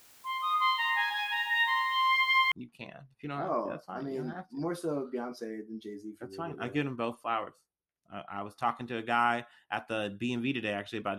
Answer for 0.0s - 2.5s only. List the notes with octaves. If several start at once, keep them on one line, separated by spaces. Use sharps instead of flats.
C6
D#6
C6
A#5
G#5
G#5
A#5
A#5
C6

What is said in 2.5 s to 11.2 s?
You can. If you don't, have to, Oh, that's fine. I mean, more so Beyonce than Jay Z. That's fine. I give them both flowers. Uh, I was talking to a guy at the B and V today actually about